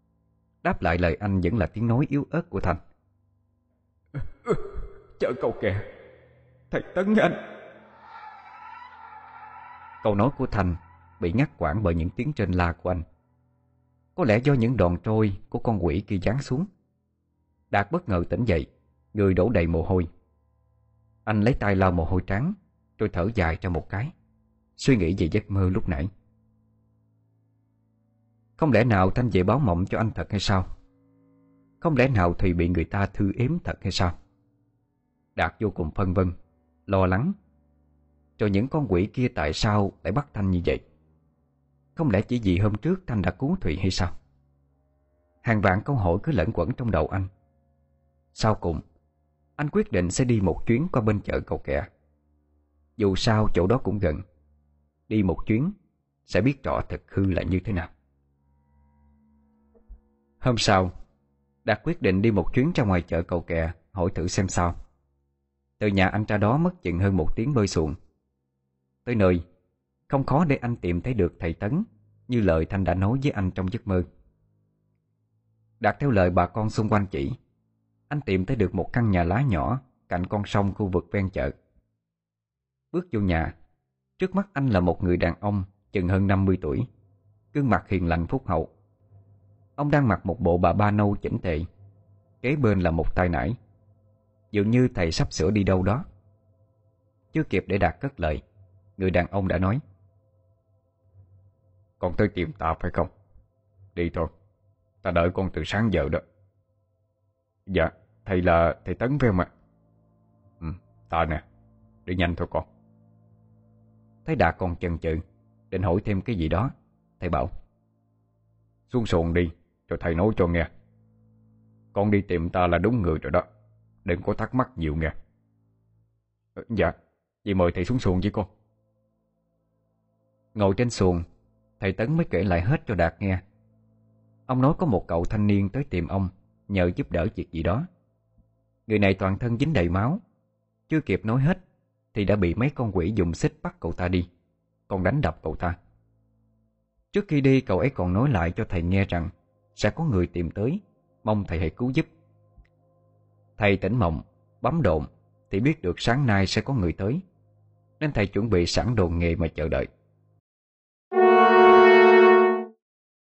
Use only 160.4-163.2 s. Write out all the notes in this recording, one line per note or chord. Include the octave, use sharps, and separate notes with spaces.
A3 A#3 F#4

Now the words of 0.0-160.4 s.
Đáp lại lời anh vẫn là tiếng nói yếu ớt của Thành. Chợ cầu kè Thầy Tấn anh. Câu nói của Thành Bị ngắt quãng bởi những tiếng trên la của anh. Có lẽ do những đòn trôi Của con quỷ kia giáng xuống. Đạt bất ngờ tỉnh dậy, Người đổ đầy mồ hôi. Anh lấy tay lau mồ hôi trắng, Rồi thở dài ra một cái. Suy nghĩ về giấc mơ lúc nãy. Không lẽ nào Thanh về báo mộng cho anh thật hay sao? Không lẽ nào Thùy bị người ta thư ếm thật hay sao? Đạt vô cùng phân vân, Lo lắng. Rồi những con quỷ kia tại sao lại bắt Thanh như vậy? Không lẽ chỉ vì hôm trước Thanh đã cứu Thụy hay sao? Hàng vạn câu hỏi cứ lẫn quẩn trong đầu anh. Sau cùng, Anh quyết định sẽ đi một chuyến qua bên chợ cầu kẹ Dù sao chỗ đó cũng gần. Đi một chuyến, Sẽ biết rõ thật hư là như thế nào. Hôm sau Đạt quyết định đi một chuyến ra ngoài chợ cầu kè Hỏi thử xem sao. Từ nhà anh ra đó mất chừng hơn một tiếng bơi xuồng. Tới nơi không khó để anh tìm thấy được thầy Tấn, Như lời Thanh đã nói với anh trong giấc mơ. Đạt theo lời bà con xung quanh chỉ, Anh tìm thấy được một căn nhà lá nhỏ Cạnh con sông khu vực ven chợ. Bước vô nhà, Trước mắt anh là một người đàn ông Chừng hơn 50 tuổi, Gương mặt hiền lành phúc hậu. Ông đang mặc một bộ bà ba nâu chỉnh tề, Kế bên là một tay nải. Dường như thầy sắp sửa đi đâu đó. Chưa kịp để đạt cất lời, Người đàn ông đã nói con tới tìm ta phải không? Đi thôi. Ta đợi con từ sáng giờ đó. Dạ Thầy là thầy Tấn phải không ạ? Ừ ta nè. Đi nhanh thôi con. Thấy Đạt còn chần chừ, Định hỏi thêm cái gì đó, Thầy bảo, Xuống xuồng đi Rồi thầy nói cho nghe. Con đi tìm ta là đúng người rồi đó. Đừng có thắc mắc nhiều nghe. Ừ, dạ. Vậy mời thầy xuống xuồng với con. Ngồi trên xuồng Thầy Tấn mới kể lại hết cho Đạt nghe. Ông nói có một cậu thanh niên tới tìm ông, Nhờ giúp đỡ việc gì đó. Người này toàn thân dính đầy máu. Chưa kịp nói hết, Thì đã bị mấy con quỷ dùng xích bắt cậu ta đi. Còn đánh đập cậu ta. Trước khi đi, cậu ấy còn nói lại cho thầy nghe rằng, Sẽ có người tìm tới, Mong thầy hãy cứu giúp. Thầy tỉnh mộng, Bấm độn Thì biết được sáng nay sẽ có người tới. Nên thầy chuẩn bị sẵn đồ nghề mà chờ đợi.